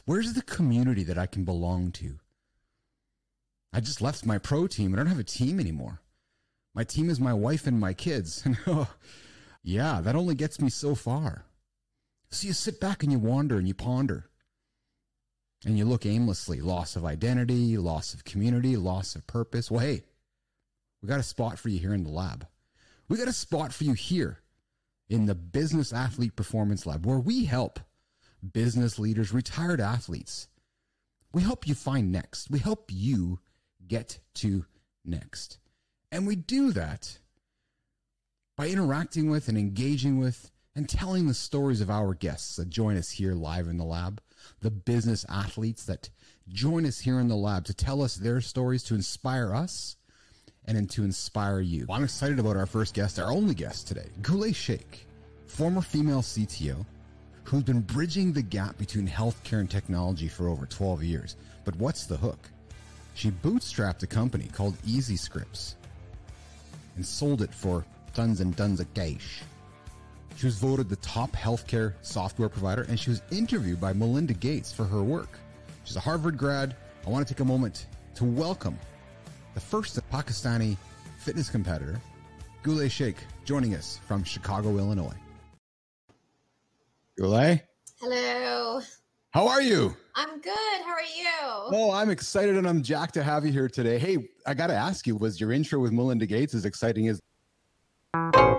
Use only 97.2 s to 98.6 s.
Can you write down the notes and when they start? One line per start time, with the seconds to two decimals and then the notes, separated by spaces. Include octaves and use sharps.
98.14 E3
98.33 A1 B2 C#4 G#4 C5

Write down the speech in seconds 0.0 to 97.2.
Where's the community that I can belong to? I just left my pro team. I don't have a team anymore. My team is my wife and my kids. yeah, that only gets me so far. So you sit back and you wander and you ponder. And you look aimlessly loss of identity, loss of community, loss of purpose. Well, hey, we got a spot for you here in the lab. We got a spot for you here in the Business Athlete Performance Lab where we help business leaders, retired athletes. We help you find next. We help you get to next. And we do that by interacting with and engaging with and telling the stories of our guests that join us here live in the lab, the business athletes that join us here in the lab to tell us their stories to inspire us and then to inspire you. Well, I'm excited about our first guest, our only guest today, Gule Sheikh, former female CTO who's been bridging the gap between healthcare and technology for over 12 years. But what's the hook? She bootstrapped a company called Easy Scripts and sold it for tons and tons of cash. She was voted the top healthcare software provider, and she was interviewed by Melinda Gates for her work. She's a Harvard grad. I want to take a moment to welcome the first Pakistani fitness competitor, Gule Sheikh, joining us from Chicago, Illinois. Gule, Hello. How are you? I'm good. How are you? Oh, I'm excited and I'm jacked to have you here today. Hey, I got to ask you, was your intro with Melinda Gates as exciting as